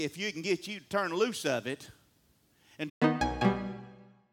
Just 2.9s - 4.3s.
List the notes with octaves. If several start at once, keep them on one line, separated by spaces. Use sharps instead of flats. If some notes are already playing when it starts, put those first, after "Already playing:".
D#3 B3 D#4
B1 G#5
B2 G3 G#5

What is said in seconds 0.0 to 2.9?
if you can get you to turn loose of it and